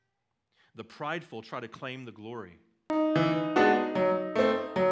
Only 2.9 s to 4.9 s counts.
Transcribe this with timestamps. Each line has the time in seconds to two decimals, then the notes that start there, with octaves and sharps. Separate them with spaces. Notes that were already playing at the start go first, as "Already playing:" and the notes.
Already playing: D#4
3.16 E3
3.56 G#3 B3 D4 F#4
3.95 F#3
4.35 A3 C4
4.76 F#3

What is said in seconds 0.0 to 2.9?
The prideful try to claim the glory